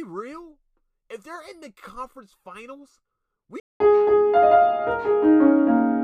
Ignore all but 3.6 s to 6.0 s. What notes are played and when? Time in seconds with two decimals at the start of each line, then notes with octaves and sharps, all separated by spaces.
3.80 G#4
4.07 G#4
4.34 F5
4.42 D#5
4.51 F5
4.87 A#4
5.05 G#4
5.22 D#4
5.40 C#4
5.67 A#3